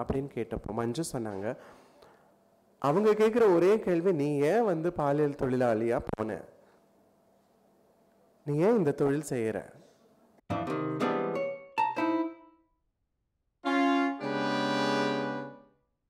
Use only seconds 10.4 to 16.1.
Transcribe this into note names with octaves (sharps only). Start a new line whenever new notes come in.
F2 A2 E3 D4
C3 D#3
E3 G3 G#3 B3 C4 D4
C#5
A5 A#5
D#4 E4 C5
C#4 F4
C#3 G#3 B3 D4 G4 B4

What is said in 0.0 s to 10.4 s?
அப்படின்னு கேட்டப்போ மஞ்சு சொன்னாங்க அவங்க கேட்குற ஒரே கேள்வி நீ ஏன் வந்து பாலியல் தொழிலாளியாக போன? நீ ஏன் இந்த தொழில் செய்கிற